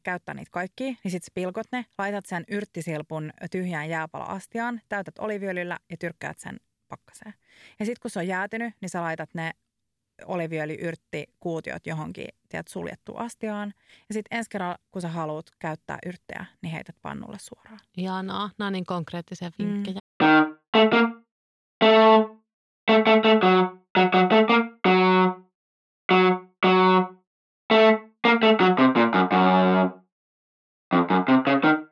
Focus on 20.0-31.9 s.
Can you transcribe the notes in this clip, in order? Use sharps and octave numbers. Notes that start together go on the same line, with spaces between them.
D#3
A3
A#3
A3
A3
A3
A3
F#3
F#3
F#3
A3
A#3
F#3
F#3
F#3
A3
A#3
A3
F#3
C3
A#2
F#2
F#2
F2
F#2
C3
C#3
D#3